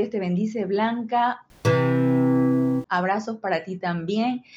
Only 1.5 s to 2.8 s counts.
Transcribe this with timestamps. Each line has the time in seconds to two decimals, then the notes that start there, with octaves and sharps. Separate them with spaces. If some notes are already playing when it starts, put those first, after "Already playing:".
1.65 C3 E3